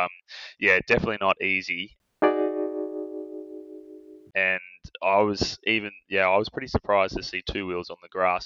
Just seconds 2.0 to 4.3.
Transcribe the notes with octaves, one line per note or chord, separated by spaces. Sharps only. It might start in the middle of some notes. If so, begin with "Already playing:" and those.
D#4 F#4 G#4 D5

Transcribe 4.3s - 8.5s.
And I was even yeah, I was pretty surprised to see two wheels on the grass,